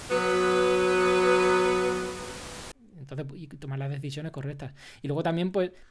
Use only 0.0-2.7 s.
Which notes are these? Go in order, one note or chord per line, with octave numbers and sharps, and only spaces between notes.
F#3 B3 B4